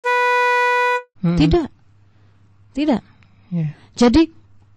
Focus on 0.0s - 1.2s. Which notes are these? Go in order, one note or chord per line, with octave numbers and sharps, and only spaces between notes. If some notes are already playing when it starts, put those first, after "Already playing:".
B4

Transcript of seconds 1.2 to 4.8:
Hmm. Tidak. Tidak. Yeah. Jadi